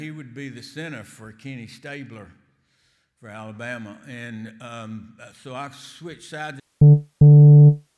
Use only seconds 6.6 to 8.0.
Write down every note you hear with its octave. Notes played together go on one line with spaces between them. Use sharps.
D3
D3